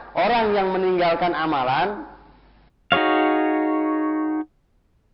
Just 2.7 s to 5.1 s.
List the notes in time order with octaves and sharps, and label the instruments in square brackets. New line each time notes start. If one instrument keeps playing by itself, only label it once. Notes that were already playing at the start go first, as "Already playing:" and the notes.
[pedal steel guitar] D#4 F#4 G#4 C#5 F5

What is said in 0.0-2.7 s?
orang yang meninggalkan amalan,